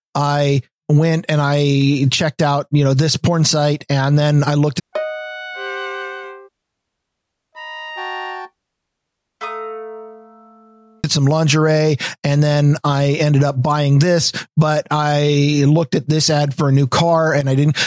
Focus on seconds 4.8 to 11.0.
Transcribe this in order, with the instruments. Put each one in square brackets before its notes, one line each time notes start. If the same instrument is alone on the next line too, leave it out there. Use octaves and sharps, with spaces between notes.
[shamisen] D#5 [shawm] F#5
[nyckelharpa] G4 C5
[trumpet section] D#5 A#5 [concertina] B5
[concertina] F#4 G5 A5
[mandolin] A3 F5 A#5 D#6